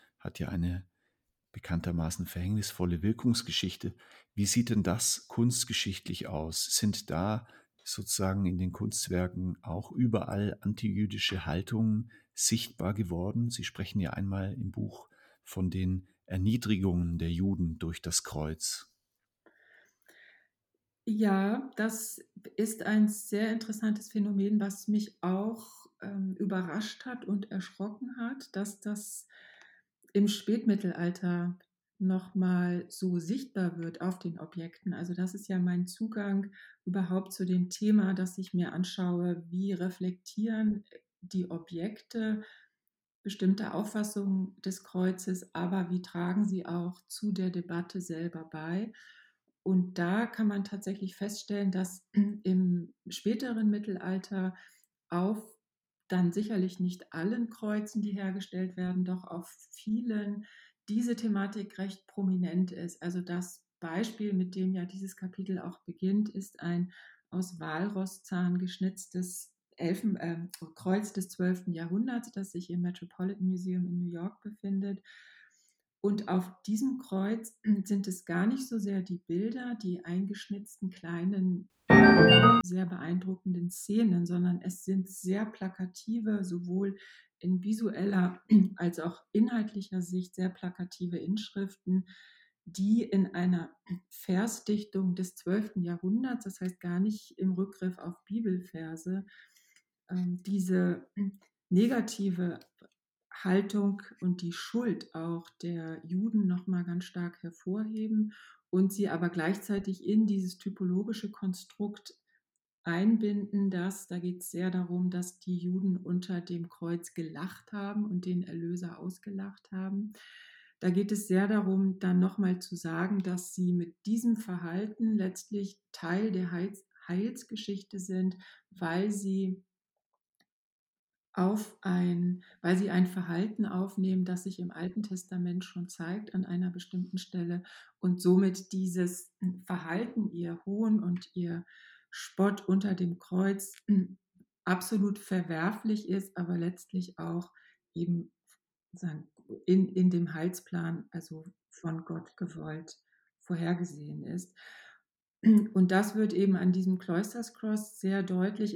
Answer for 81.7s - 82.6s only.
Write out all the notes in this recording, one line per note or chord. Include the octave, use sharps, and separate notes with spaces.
B1 E2 A3 C#4 G4 D6 A#6
G6
E2 E3 A3 C4
B1 F#5 F7
A#3 D#6